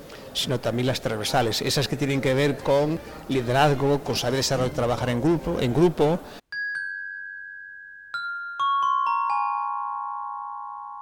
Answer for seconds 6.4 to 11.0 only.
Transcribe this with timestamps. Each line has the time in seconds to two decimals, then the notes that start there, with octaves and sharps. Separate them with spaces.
6.52 G#6
6.75 G6
8.14 F6
8.60 C#6
8.83 C6
9.07 A#5
9.30 G#5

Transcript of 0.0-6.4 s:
sino también las transversales, esas que tienen que ver con liderazgo, con saber desarrollar, trabajar en grupo, en grupo